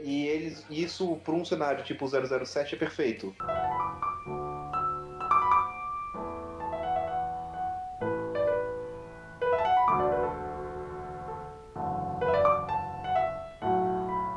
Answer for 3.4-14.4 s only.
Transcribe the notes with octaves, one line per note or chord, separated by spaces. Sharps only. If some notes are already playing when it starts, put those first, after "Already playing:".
Already playing: F#1 E2 E6
E5
F#5
A5
B5
D6
D6
D2 D3 A3
E6
E6
D6
B5
D6
E2 E3 A3
A5
E5
F#5
E5
F#5
F#5
A1 A2 E3 A3 B4
D5
B4
B4
E5
A5
F#5
B5
E1 D2 D3 A3 D6
D5
B4
A4
A4
F#1 E2 D3 A3
B4
E5
D5
D6
A5
F#5
E5
B1 A2 F#3 A3 F#5
B5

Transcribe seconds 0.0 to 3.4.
E eles, isso para um cenário tipo 007 é perfeito.